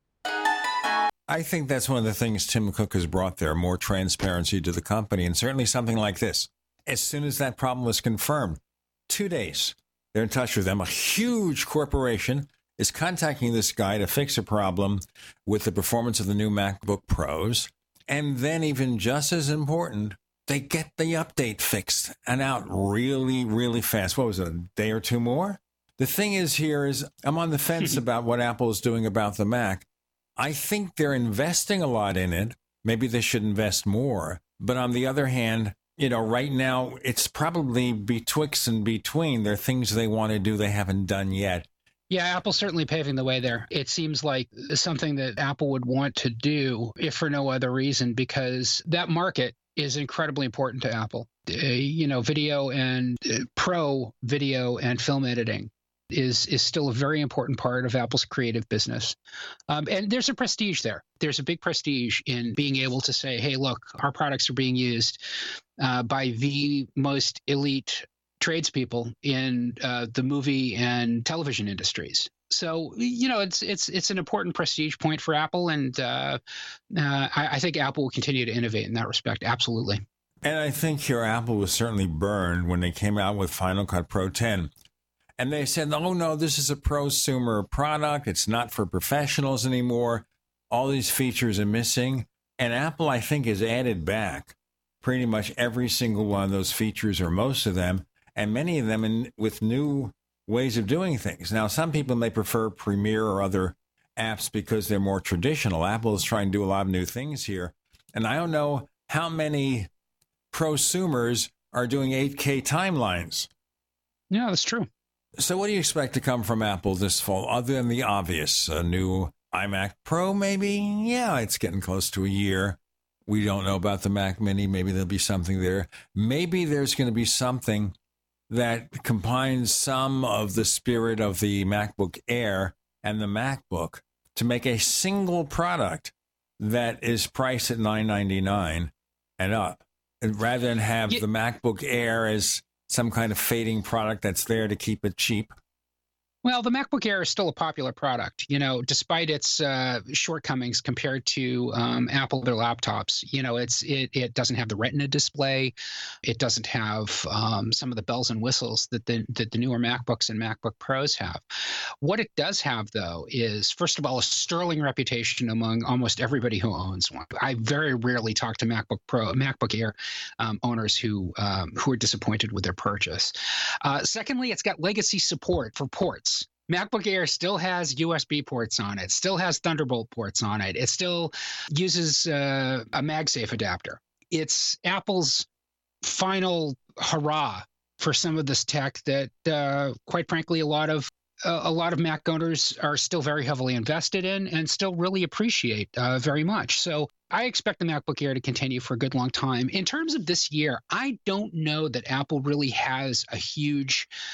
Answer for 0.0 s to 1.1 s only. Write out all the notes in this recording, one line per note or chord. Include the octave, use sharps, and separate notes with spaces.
D#4 G#4 F#5
A5
B5
A3 D#4 F#4 G#5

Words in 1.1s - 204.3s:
I think that's one of the things Tim Cook has brought there: more transparency to the company, and certainly something like this. As soon as that problem was confirmed, two days. They're in touch with them. A huge corporation is contacting this guy to fix a problem with the performance of the new MacBook Pros. And then, even just as important, they get the update fixed and out really, really fast. What was it, a day or two more? The thing is, here is I'm on the fence about what Apple is doing about the Mac. I think they're investing a lot in it. Maybe they should invest more. But on the other hand, you know, right now it's probably betwixt and between. There are things they want to do they haven't done yet. Yeah, Apple's certainly paving the way there. It seems like something that Apple would want to do, if for no other reason, because that market is incredibly important to Apple. Uh, you know, video and uh, pro video and film editing is is still a very important part of Apple's creative business. Um, and there's a prestige there. There's a big prestige in being able to say, "Hey, look, our products are being used uh, by the most elite tradespeople in uh, the movie and television industries." So you know, it's it's it's an important prestige point for Apple, and uh, uh I, I think Apple will continue to innovate in that respect. Absolutely. And I think here Apple was certainly burned when they came out with Final Cut Pro 10 and they said, oh no, this is a prosumer product. It's not for professionals anymore. All these features are missing. And Apple, I think, has added back pretty much every single one of those features or most of them, and many of them in, with new ways of doing things. Now, some people may prefer Premiere or other apps because they're more traditional. Apple is trying to do a lot of new things here. And I don't know how many prosumers are doing 8K timelines. Yeah, that's true. So, what do you expect to come from Apple this fall, other than the obvious? A new iMac Pro, maybe? Yeah, it's getting close to a year. We don't know about the Mac Mini. Maybe there'll be something there. Maybe there's going to be something that combines some of the spirit of the MacBook Air and the MacBook to make a single product that is priced at nine ninety nine and up, and rather than have the MacBook Air as some kind of fading product that's there to keep it cheap? Well, the MacBook Air is still a popular product, you know, despite its uh, shortcomings compared to um, Apple their laptops. You know, it's it it doesn't have the Retina display, it doesn't have um, some of the bells and whistles that the that the newer MacBooks and MacBook Pros have. What it does have, though, is first of all a sterling reputation among almost everybody who owns one. I very rarely talk to MacBook Pro, MacBook Air um, owners who um, who are disappointed with their purchase. Uh, secondly, it's got legacy support for ports. MacBook Air still has USB ports on it, still has Thunderbolt ports on it. It still uses uh, a MagSafe adapter. It's Apple's final hurrah for some of this tech that, uh, quite frankly, a lot of a lot of Mac owners are still very heavily invested in and still really appreciate uh, very much. So I expect the MacBook Air to continue for a good long time. In terms of this year, I don't know that Apple really has a huge